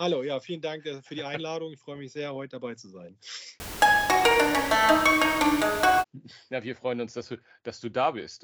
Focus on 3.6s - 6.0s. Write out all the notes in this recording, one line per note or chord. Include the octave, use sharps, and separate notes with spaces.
G#5
F#4
A#4
D4
C#4
A3
D#4
C#6
D#4
D4
G#3
F#4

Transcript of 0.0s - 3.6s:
Hallo, ja, vielen Dank für die Einladung. Ich freue mich sehr, heute dabei zu sein.